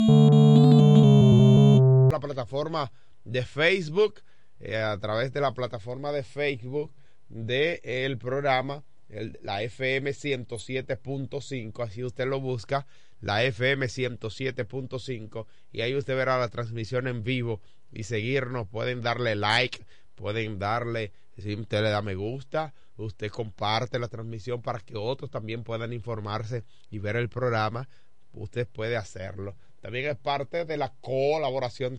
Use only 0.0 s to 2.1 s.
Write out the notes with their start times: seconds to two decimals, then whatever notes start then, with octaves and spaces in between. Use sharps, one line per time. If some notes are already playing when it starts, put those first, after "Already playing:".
Already playing: A3
0.08 D3
0.32 A3
0.56 A#3
0.64 B3
0.72 A#3
0.79 G#3
0.95 A3
1.03 C#3 G#3
1.21 C3
1.32 B2
1.39 C3
1.57 C#3
1.74 C3